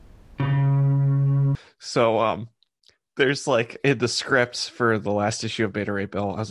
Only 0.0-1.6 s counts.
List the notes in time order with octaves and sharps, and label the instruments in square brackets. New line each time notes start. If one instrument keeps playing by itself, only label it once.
[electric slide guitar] C#3